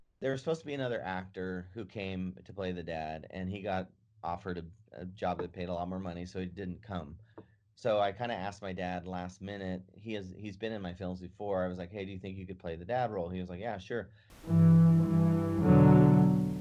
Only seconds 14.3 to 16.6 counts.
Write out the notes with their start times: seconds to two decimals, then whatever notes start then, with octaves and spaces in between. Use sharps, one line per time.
14.46 G2 E3
15.04 G2 E3
15.62 E2 B2 D3 F#3